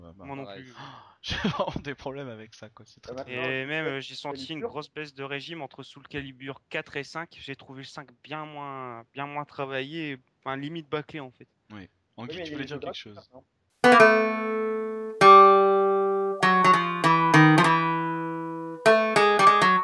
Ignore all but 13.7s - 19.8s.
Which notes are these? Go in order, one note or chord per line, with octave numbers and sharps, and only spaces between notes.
B3
A#3
A3
G3
F#3
F#3
F3
E3
D#3
F3
E3
A3
G#3
G3
G#3
F#3